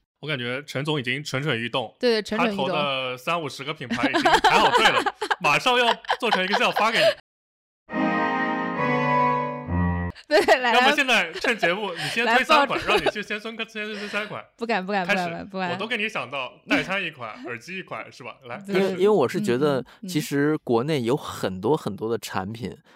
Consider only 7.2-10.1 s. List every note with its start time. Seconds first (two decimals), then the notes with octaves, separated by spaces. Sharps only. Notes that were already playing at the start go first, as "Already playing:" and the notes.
7.91 F3 G#3 A#3 C4 D#4 D#5
8.75 D3 B3 B4 C#5
9.66 F2